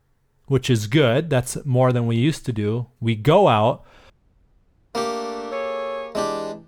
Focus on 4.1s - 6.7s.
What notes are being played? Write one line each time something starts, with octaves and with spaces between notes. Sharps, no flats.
A3 A#3 D4 G4
G#4 A4 C#5
E3 G#3 D4 G4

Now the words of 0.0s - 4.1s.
which is good. That's more than we used to do. We go out,